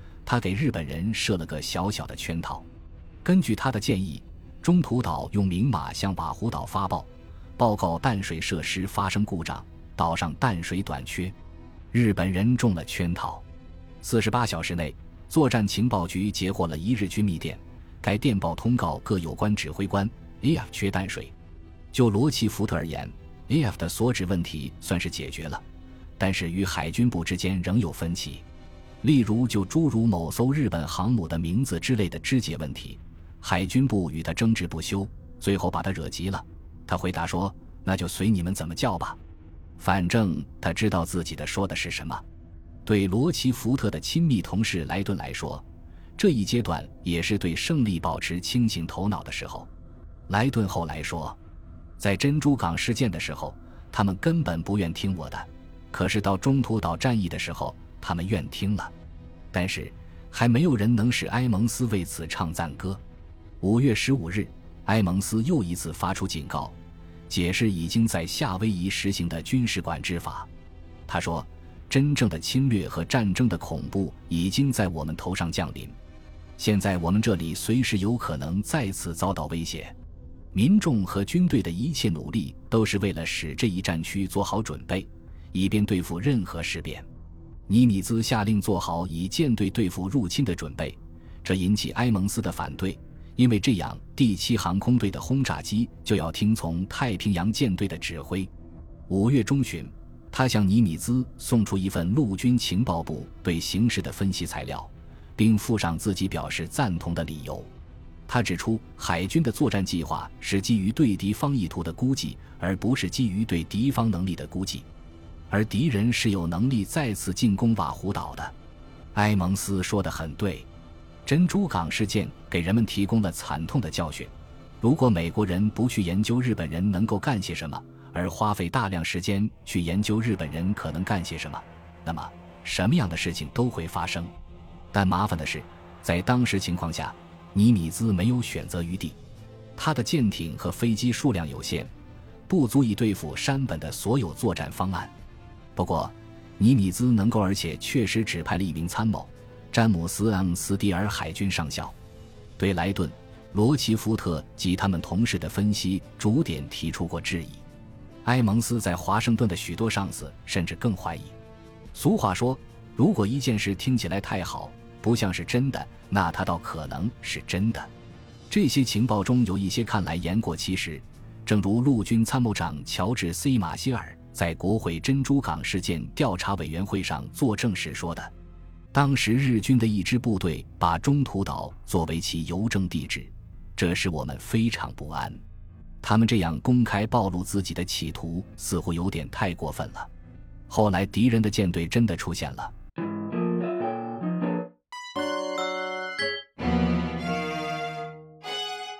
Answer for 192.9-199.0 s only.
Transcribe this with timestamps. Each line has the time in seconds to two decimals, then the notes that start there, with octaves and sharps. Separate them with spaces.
192.98 G#2 E3
193.32 F3 A3 A#3
193.60 F#3 F4 E5
193.80 A#2 F#4 A4 C#5 G5
194.21 F3 D#4
194.41 F3 A#3 D4 G#4 B4 C#5
194.92 B5
195.16 F#3 D4 C6 F#6
195.58 F#3 E6
196.19 G#4 C#5 G#6 B6 G7
196.58 D#2 B2 E3 F3 B3
197.19 D#3 F5
198.42 G#4 F#5